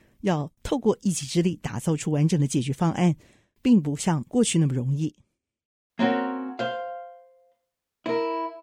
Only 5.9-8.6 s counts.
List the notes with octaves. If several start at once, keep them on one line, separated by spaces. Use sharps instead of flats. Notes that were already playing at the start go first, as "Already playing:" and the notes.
A#3 C4 C#4 F#4 A#4
C5 F5
E4 A#4